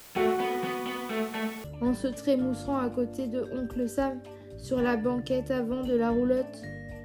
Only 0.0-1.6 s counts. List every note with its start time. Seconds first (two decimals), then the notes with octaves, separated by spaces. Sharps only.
0.16 A3 F#4
0.40 B3
0.64 B3
0.86 B3
1.10 A3
1.35 A3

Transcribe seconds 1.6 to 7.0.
en se trémoussant à côté de oncle Sam sur la banquette avant de la roulotte.